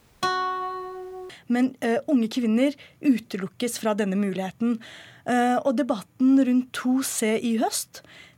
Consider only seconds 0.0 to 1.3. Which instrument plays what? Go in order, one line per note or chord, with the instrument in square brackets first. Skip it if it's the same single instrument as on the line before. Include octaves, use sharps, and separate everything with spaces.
[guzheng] F#4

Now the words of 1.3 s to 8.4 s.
men uh, unge kvinner utelukkes fra denne muligheten. Uh, og debatten rundt 2C i høst